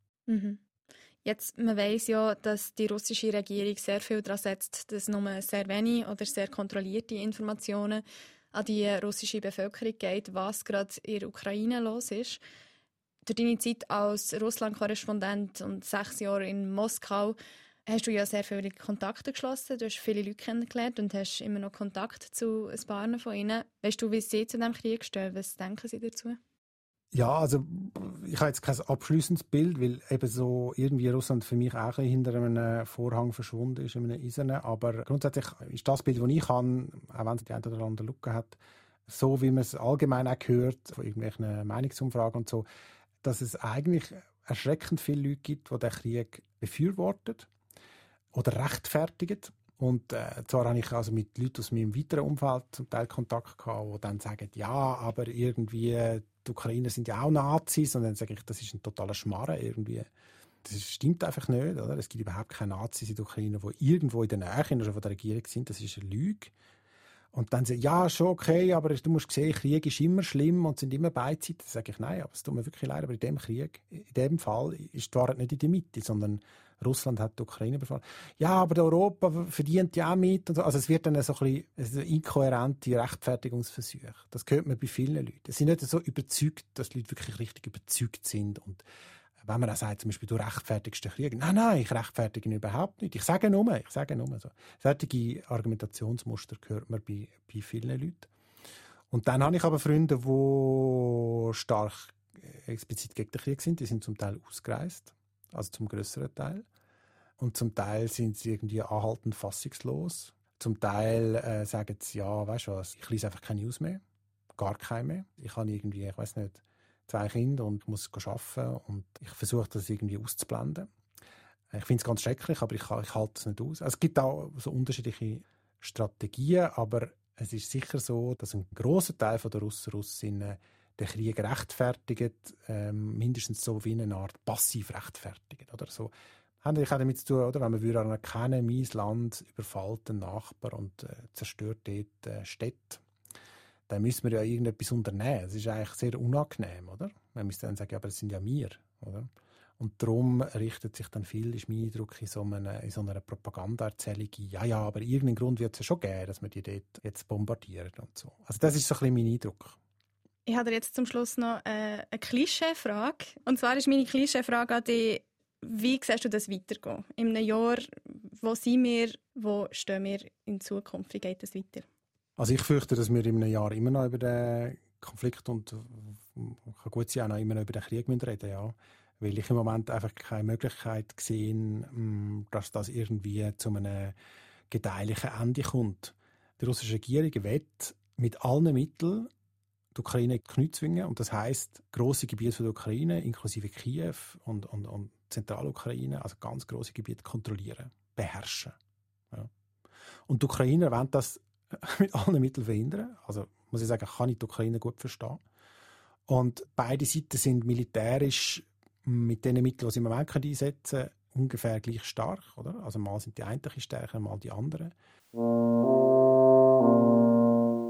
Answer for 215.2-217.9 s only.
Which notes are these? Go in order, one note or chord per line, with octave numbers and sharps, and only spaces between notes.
A#2
C3
A#2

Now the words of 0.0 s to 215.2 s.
Mhm. Jetzt, man weiß ja, dass die russische Regierung sehr viel daran setzt, dass nur sehr wenig oder sehr kontrollierte Informationen an die russische Bevölkerung geht, was gerade in der Ukraine los ist. Durch deine Zeit als Russland-Korrespondent und sechs Jahre in Moskau hast du ja sehr viele Kontakte geschlossen. Du hast viele Leute kennengelernt und hast immer noch Kontakt zu ein paar von ihnen. Weißt du, wie sie zu diesem Krieg stehen? Was denken sie dazu? Ja, also ich habe jetzt kein abschließendes Bild, weil eben so irgendwie Russland für mich auch ein hinter einem Vorhang verschwunden ist, in einem Eisernen. Aber grundsätzlich ist das Bild, das ich habe, auch wenn es die eine oder andere Lücke hat, so wie man es allgemein auch hört, von irgendwelchen Meinungsumfragen und so, dass es eigentlich erschreckend viele Leute gibt, die den Krieg befürworten oder rechtfertigen. Und äh, zwar habe ich also mit Leuten aus meinem weiteren Umfeld zum Teil Kontakt gehabt, die dann sagen, ja, aber irgendwie die Ukrainer sind ja auch Nazis und dann sage ich, das ist ein totaler Schmarren irgendwie. Das stimmt einfach nicht, oder? Es gibt überhaupt keine Nazis in der Ukraine, die irgendwo in der Nähe von der Regierung sind. Das ist eine Lüge. Und dann sagen, ja, schon okay, aber du musst sehen, Krieg ist immer schlimm und sind immer Beizeiten. Dann sage ich, nein, aber es tut mir wirklich leid, aber in dem Krieg, in dem Fall ist die Wahrheit nicht in der Mitte, sondern Russland hat die Ukraine befallen. Ja, aber Europa verdient ja auch mit. Und so. Also es wird dann so ein bisschen inkohärente Rechtfertigungsversuche. Das hört man bei vielen Leuten. Sie sind nicht so überzeugt, dass die Leute wirklich richtig überzeugt sind und wenn man auch sagt, zum Beispiel, du rechtfertigst den Krieg. Nein, nein, ich rechtfertige ihn überhaupt nicht. Ich sage nur, ich sage nur so. Solche Argumentationsmuster hört man bei, bei vielen Leuten. Und dann habe ich aber Freunde, die stark äh, explizit gegen den Krieg sind. Die sind zum Teil ausgereist, also zum größeren Teil. Und zum Teil sind sie irgendwie anhaltend fassungslos. Zum Teil äh, sagen sie, ja, weißt du was, ich lese einfach keine News mehr. Gar keine mehr. Ich habe irgendwie, ich weiß nicht, zwei Kinder und muss arbeiten und ich versuche das irgendwie auszublenden. Ich finde es ganz schrecklich, aber ich, ich halte es nicht aus. Also es gibt auch so unterschiedliche Strategien, aber es ist sicher so, dass ein großer Teil der Russen Russinnen den Krieg rechtfertigt, ähm, mindestens so wie eine Art passiv rechtfertigt oder so. Hat natürlich auch damit zu tun, oder? Wenn man würde anerkennen, mein Land überfällt den Nachbar und äh, zerstört dort äh, Städte dann müssen wir ja irgendetwas unternehmen. Das ist eigentlich sehr unangenehm, oder? Man müsste dann sagen, aber es sind ja wir, oder? Und darum richtet sich dann viel, ist mein Eindruck, in so einer, in so einer Propagandaerzählung ja, ja, aber irgendeinen Grund wird es ja schon geben, dass wir die dort jetzt bombardieren und so. Also das ist so ein bisschen mein Eindruck. Ich habe jetzt zum Schluss noch äh, eine Klischeefrage. Und zwar ist meine Klischeefrage an dich, wie siehst du das weitergehen? In einem Jahr, wo sind wir, wo stehen wir in Zukunft, wie geht das weiter? Also ich fürchte, dass wir in einem Jahr immer noch über den Konflikt und kann gut sein, auch noch immer noch über den Krieg reden müssen, ja. Weil ich im Moment einfach keine Möglichkeit sehe, mm, dass das irgendwie zu einem gedeihlichen Ende kommt. Die russische Regierung wird mit allen Mitteln die Ukraine Knie zwingen. Und das heißt große Gebiete der Ukraine, inklusive Kiew und, und, und Zentralukraine, also ganz große Gebiete kontrollieren, beherrschen. Ja. Und die Ukrainer wollen das mit allen Mitteln verhindern. Also muss ich sagen, kann ich die Ukraine gut verstehen. Und beide Seiten sind militärisch mit den Mitteln, die sie im Moment einsetzen können, ungefähr gleich stark. Oder? Also mal sind die einen stärker, mal die anderen.